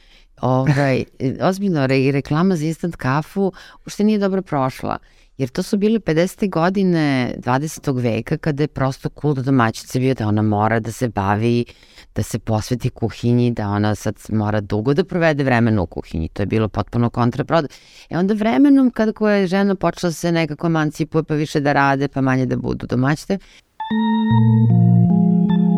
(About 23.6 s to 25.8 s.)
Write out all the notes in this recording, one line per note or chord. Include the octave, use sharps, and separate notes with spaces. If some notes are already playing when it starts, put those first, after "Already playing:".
A5
A3 A#5
A#2
F3
G#3
F3 A5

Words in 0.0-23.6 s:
ovaj, ozbiljno re, reklama za instant kafu uopšte nije dobro prošla. Jer to su bile 50. godine 20. veka kada je prosto kult domaćice bio da ona mora da se bavi, da se posveti kuhinji, da ona sad mora dugo da provede vremena u kuhinji. To je bilo potpuno kontraproda. E onda vremenom kada koja je žena počela se nekako emancipuje pa više da rade pa manje da budu domaćice,